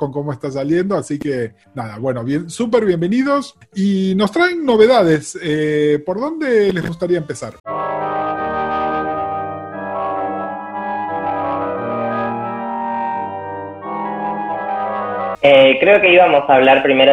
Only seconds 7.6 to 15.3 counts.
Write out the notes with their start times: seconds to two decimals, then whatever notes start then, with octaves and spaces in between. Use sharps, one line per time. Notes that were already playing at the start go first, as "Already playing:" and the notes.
7.67 G#2 D#3 G3 C#5 E5
8.00 D#5 G5
8.35 D#2 D#3 G3 D#5 G5
9.03 G2 D#3 G3
9.71 G2 D#3 G3 E5 G#5
9.94 C#5 E5
10.17 C#5 E5
10.39 G#2 G3 G#5 B5
10.74 G#5 B5
11.08 G2 E3 G3 E5 G#5
11.25 D#5 G5
11.42 C#5 E5
11.60 B4 D#5
11.76 A#2 G3 D#5 G5
12.10 E5 G#5
12.45 A#2 G3 G5 A#5
13.13 G2 D#3 G3
13.81 G#2 E3 G3 A#5 C#6
14.04 G#5 B5
14.27 G#5 B5
14.50 G#2 G3 E5 G#5
14.67 D#5 G5
14.85 C#5 E5
15.01 B4 D#5
15.18 G3 C#5 E5